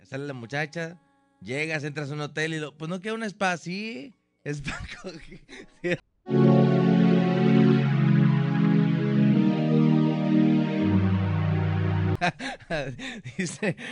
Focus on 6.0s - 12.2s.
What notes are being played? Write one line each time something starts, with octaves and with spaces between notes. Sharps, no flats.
C#3 F3 A3 C#4 F#4
C#3 E3 G#3
D#3 G3 A#3 D#4
G2 D#3 F#3